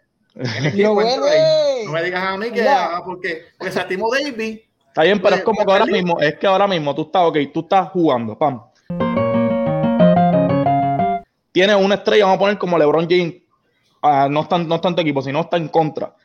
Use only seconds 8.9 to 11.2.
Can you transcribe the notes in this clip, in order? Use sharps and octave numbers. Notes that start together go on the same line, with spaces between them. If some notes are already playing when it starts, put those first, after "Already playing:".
Already playing: F3
A#3 C5
A#2 C#5
A#3
A#3
D#3
A#3
F3 D#5
F3 F5
C#3 D#5
C#3 C#5
C#3 F5
C#3
G3 F5